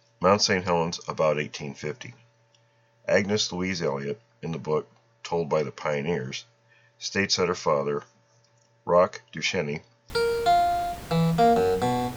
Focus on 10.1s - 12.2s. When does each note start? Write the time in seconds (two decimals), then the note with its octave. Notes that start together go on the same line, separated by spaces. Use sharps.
10.15 A#4
10.46 F4
11.11 E3
11.38 A#3
11.56 F#2
11.82 B2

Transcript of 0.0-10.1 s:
Mount St. Helens about 1850. Agnes Louise Elliott, in the book Told by the Pioneers, states that her father, Rock Duchenne,